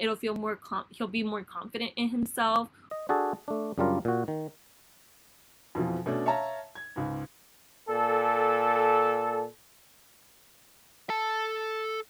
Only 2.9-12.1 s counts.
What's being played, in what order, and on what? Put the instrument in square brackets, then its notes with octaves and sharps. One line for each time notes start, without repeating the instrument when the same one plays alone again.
[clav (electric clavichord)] D#5
D4 F#4 G#4 A4 A5
A3 D4
F#2 C#3 G3 D4 F4 A#4
A#2 F#4
D#3
[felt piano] F2 B2 E3 F3
B2 A3 C#4 D4
C#5 E5 F5 A5 A#5
G#6
C#2 G#2
[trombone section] A#2 A4
[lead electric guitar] A4 A5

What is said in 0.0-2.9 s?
It'll feel more com- he'll be more confident in himself,